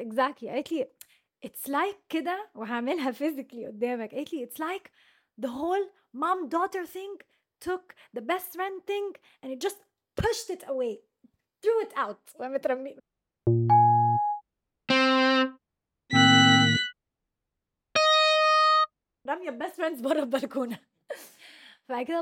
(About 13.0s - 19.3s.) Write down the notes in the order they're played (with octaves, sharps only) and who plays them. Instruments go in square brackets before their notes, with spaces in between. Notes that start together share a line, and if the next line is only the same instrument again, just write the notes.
[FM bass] A#2
[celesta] G#5
[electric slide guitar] C4
[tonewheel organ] A2 D#3 A#3 [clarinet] C4 [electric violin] F#6 B6
[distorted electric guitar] D#5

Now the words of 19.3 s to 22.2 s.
رامية ال best friends بره البلكونة. فبعد كده